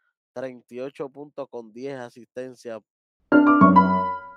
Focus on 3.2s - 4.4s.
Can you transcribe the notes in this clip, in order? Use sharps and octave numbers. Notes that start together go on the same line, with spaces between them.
D4 F6
D6
F#2 C#6
B5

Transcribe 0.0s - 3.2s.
38 puntos con 10 asistencias